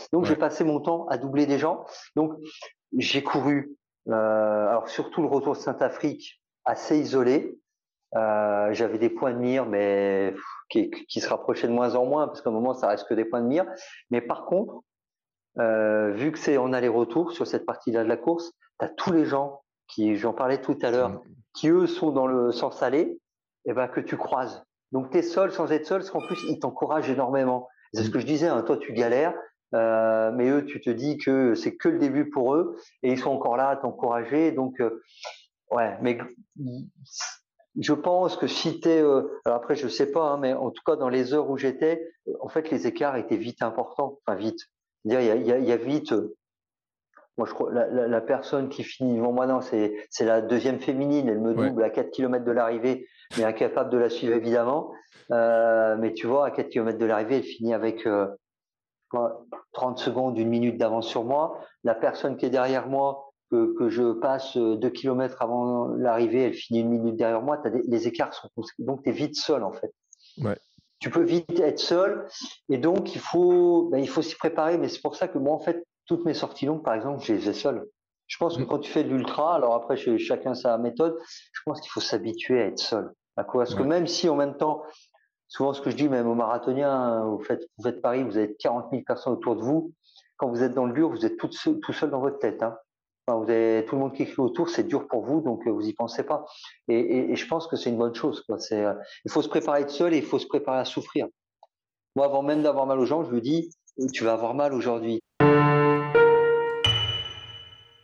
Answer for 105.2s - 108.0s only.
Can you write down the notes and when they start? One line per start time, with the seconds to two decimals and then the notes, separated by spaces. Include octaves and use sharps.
105.40 D3
106.15 A#4
106.84 F#7